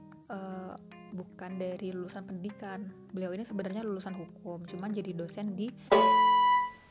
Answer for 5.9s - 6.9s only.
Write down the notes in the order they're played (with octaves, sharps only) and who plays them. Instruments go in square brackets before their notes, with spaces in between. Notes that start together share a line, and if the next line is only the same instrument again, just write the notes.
[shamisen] F3 A3 C#5 [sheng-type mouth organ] B5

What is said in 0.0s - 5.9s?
uh, bukan dari lulusan pendidikan. Beliau ini sebenarnya lulusan hukum cuman jadi dosen di